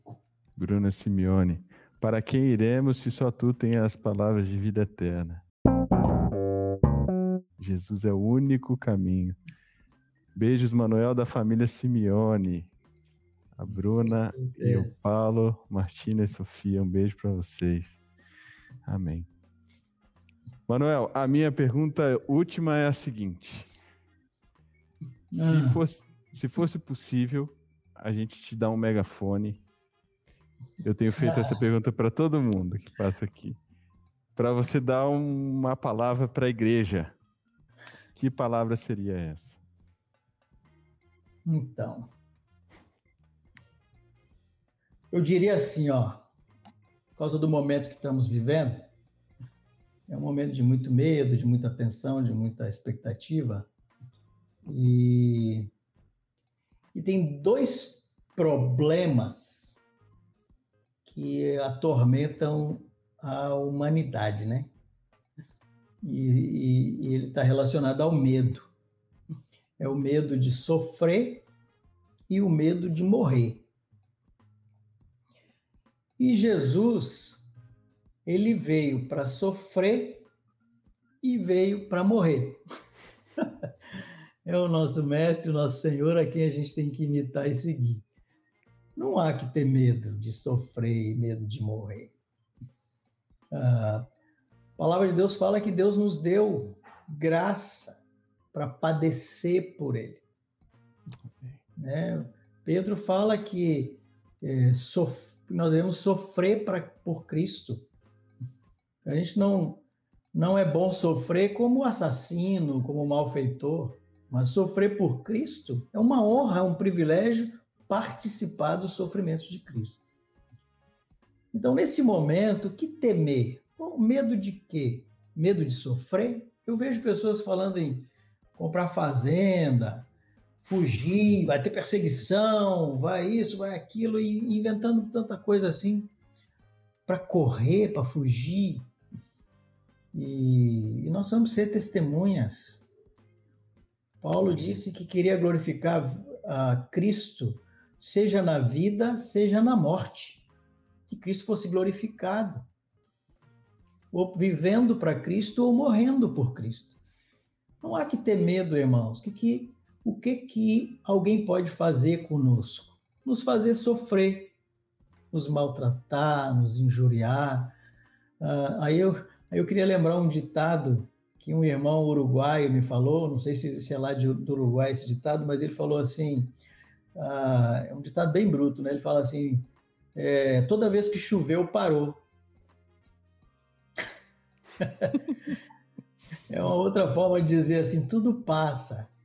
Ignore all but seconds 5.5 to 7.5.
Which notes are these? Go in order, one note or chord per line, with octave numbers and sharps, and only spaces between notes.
A#1 C4
D#1 B1 A#2 F#3
B1 E2 G2 A#2
G2
C#2 A#2
F#3